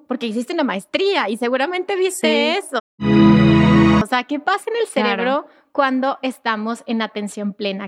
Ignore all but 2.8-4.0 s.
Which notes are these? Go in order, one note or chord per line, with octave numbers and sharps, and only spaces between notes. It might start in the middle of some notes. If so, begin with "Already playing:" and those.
E2 C#3 E3 G#3 B5 D#6
A#5 C#6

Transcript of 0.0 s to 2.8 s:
Porque hiciste una maestría y seguramente viste eso.